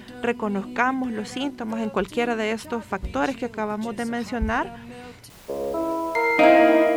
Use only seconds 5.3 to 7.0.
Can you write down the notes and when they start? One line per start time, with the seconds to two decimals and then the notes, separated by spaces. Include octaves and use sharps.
5.48 C#2
5.74 E4
6.15 A#4 C7
6.39 C4 D#4 E4 D#5 F5 D7
6.58 A#3